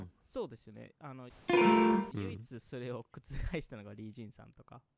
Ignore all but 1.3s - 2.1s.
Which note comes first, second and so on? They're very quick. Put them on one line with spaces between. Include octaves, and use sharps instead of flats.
F4 B4 A#4 A3 G3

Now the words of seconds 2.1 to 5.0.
唯一それを覆したのがリー・ジンさんとか、